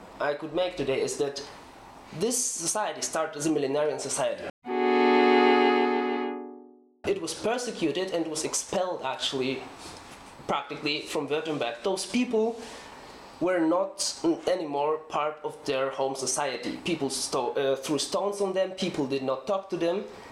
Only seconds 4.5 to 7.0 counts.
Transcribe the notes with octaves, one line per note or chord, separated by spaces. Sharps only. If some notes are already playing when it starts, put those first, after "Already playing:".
B3 D4 F#4 G#4 A4